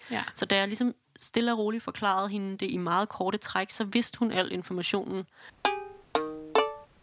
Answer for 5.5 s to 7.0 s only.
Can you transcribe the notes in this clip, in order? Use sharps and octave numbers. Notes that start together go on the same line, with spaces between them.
G4 G#4
D#3
A4 D5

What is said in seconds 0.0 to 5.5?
Ja. Så da jeg ligesom stille og roligt forklarede hende det i meget korte træk, så vidste hun al informationen